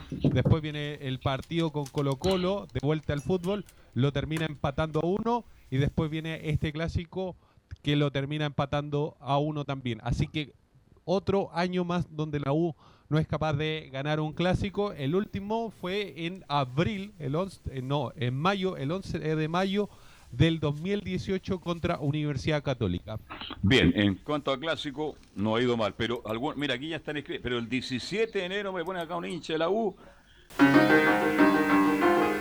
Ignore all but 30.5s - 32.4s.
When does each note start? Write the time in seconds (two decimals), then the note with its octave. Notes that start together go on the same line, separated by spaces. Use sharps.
30.59 C#3 C#4
30.74 G#2 D#4
30.90 D#3
31.07 G#2
31.22 D#3
31.38 G2 D#4
31.54 D#3
31.69 G2
31.85 D#3
32.01 G#2 F4
32.17 D#3
32.22 G#4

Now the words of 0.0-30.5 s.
Después viene el partido con Colo Colo, de vuelta al fútbol, lo termina empatando a uno. Y después viene este clásico que lo termina empatando a uno también. Así que otro año más donde la U no es capaz de ganar un clásico. El último fue en abril, el 11, eh, no, en mayo, el 11 de mayo del 2018 contra Universidad Católica. Bien, en cuanto a clásico, no ha ido mal, pero algún, mira, aquí ya están escritos, pero el 17 de enero me pone acá un hincha de la U,